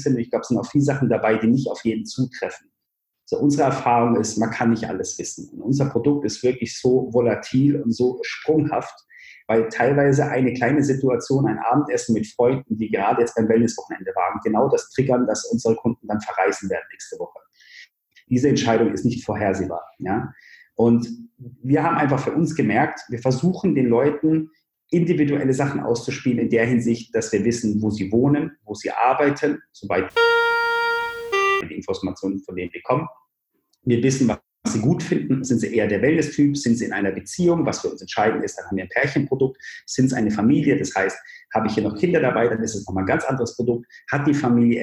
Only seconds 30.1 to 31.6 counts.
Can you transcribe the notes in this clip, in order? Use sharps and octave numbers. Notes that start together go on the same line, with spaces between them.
A#4
G4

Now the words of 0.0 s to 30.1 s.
sind. Ich glaube, es sind auch viele Sachen dabei, die nicht auf jeden zutreffen. So, unsere Erfahrung ist, man kann nicht alles wissen. Und unser Produkt ist wirklich so volatil und so sprunghaft, weil teilweise eine kleine Situation, ein Abendessen mit Freunden, die gerade jetzt beim Wellnesswochenende waren, genau das triggern, dass unsere Kunden dann verreisen werden nächste Woche. Diese Entscheidung ist nicht vorhersehbar. Ja? Und wir haben einfach für uns gemerkt, wir versuchen den Leuten individuelle Sachen auszuspielen in der Hinsicht, dass wir wissen, wo sie wohnen, wo sie arbeiten, soweit